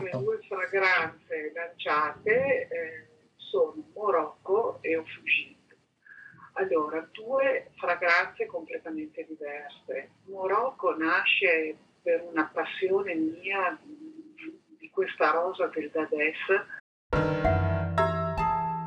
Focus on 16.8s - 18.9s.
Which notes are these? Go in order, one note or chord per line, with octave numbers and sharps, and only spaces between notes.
G2 D3 D#3 B4
F#2 E3 E5 F#5
G4 E5 A#5 E6 G#6
E3 G#4 A5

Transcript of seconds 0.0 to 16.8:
Le due fragranze lanciate eh, sono Morocco e Ofugit. Allora, due fragranze completamente diverse. Morocco nasce per una passione mia di, questa rosa del Dades,